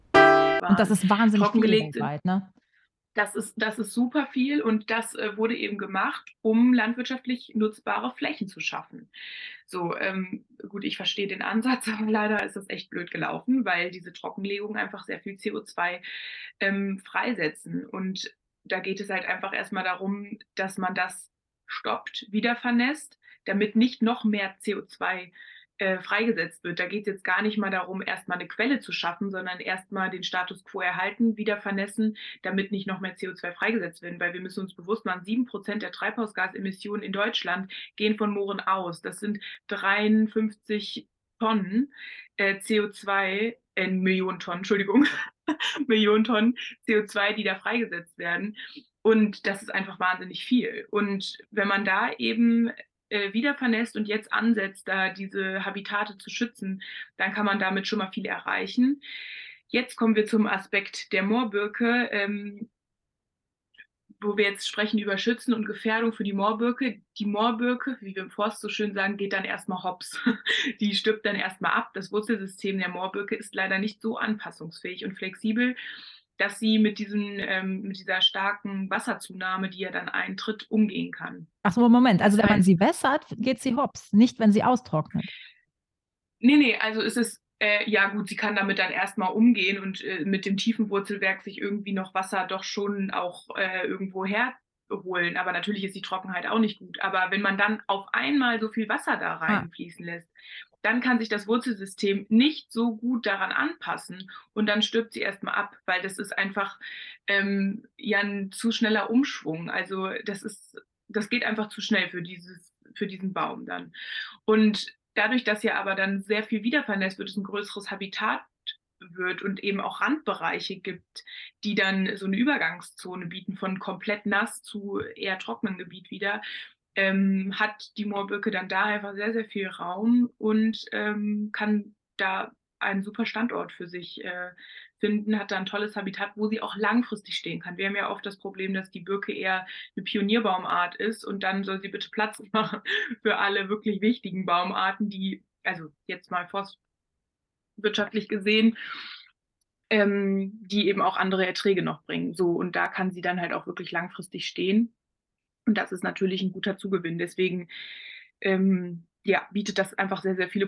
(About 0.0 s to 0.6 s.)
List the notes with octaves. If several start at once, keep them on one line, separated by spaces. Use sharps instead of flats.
D3 E4 G4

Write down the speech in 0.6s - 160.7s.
waren. Und das ist wahnsinnig trockengelegt weit, ne? Das ist, das ist super viel und das äh, wurde eben gemacht, um landwirtschaftlich nutzbare Flächen zu schaffen. So, ähm, gut, ich verstehe den Ansatz, aber leider ist das echt blöd gelaufen, weil diese Trockenlegung einfach sehr viel CO2 ähm, freisetzen. Und da geht es halt einfach erstmal darum, dass man das stoppt, wieder vernässt, damit nicht noch mehr CO2 äh, freigesetzt wird. Da geht es jetzt gar nicht mal darum, erstmal eine Quelle zu schaffen, sondern erstmal den Status quo erhalten, wieder vernässen, damit nicht noch mehr CO2 freigesetzt werden. Weil wir müssen uns bewusst machen, sieben Prozent der Treibhausgasemissionen in Deutschland gehen von Mooren aus. Das sind 53 Tonnen äh, CO2, äh, Millionen Tonnen, Entschuldigung, Millionen Tonnen CO2, die da freigesetzt werden. Und das ist einfach wahnsinnig viel. Und wenn man da eben äh, wieder vernässt und jetzt ansetzt, da diese Habitate zu schützen, dann kann man damit schon mal viel erreichen. Jetzt kommen wir zum Aspekt der Moorbirke, ähm, wo wir jetzt sprechen über Schützen und Gefährdung für die Moorbirke. Die Moorbirke, wie wir im Forst so schön sagen, geht dann erstmal hops. Die stirbt dann erstmal ab. Das Wurzelsystem der Moorbirke ist leider nicht so anpassungsfähig und flexibel, dass sie mit, diesen, ähm, mit dieser starken Wasserzunahme, die ja dann eintritt, umgehen kann. Ach so, Moment. Also wenn man sie wässert, geht sie hops, nicht wenn sie austrocknet. Nee, nee, also ist es, äh, ja gut, sie kann damit dann erstmal umgehen und äh, mit dem tiefen Wurzelwerk sich irgendwie noch Wasser doch schon auch äh, irgendwo herholen. Aber natürlich ist die Trockenheit auch nicht gut. Aber wenn man dann auf einmal so viel Wasser da ah. reinfließen ah. lässt, dann kann sich das Wurzelsystem nicht so gut daran anpassen und dann stirbt sie erstmal ab, weil das ist einfach ähm, ja ein zu schneller Umschwung. Also das ist, das geht einfach zu schnell für dieses, für diesen Baum dann. Und dadurch, dass ja aber dann sehr viel wiedervernässt wird, es ein größeres Habitat wird und eben auch Randbereiche gibt, die dann so eine Übergangszone bieten von komplett nass zu eher trockenen Gebiet wieder, ähm, hat die Moorbirke dann da einfach sehr, sehr viel Raum und ähm, kann da einen super Standort für sich äh, finden, hat da ein tolles Habitat, wo sie auch langfristig stehen kann. Wir haben ja oft das Problem, dass die Birke eher eine Pionierbaumart ist und dann soll sie bitte Platz machen für alle wirklich wichtigen Baumarten, die, also jetzt mal forstwirtschaftlich gesehen, ähm, die eben auch andere Erträge noch bringen. So, und da kann sie dann halt auch wirklich langfristig stehen. Und das ist natürlich ein guter Zugewinn. Deswegen ähm, ja, bietet das einfach sehr, sehr viele